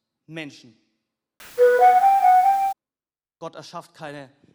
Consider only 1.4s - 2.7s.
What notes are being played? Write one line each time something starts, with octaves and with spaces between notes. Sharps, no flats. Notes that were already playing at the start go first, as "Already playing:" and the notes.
B4
F#5
F#5
G5
F#5
G5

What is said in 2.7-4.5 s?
Gott erschafft keine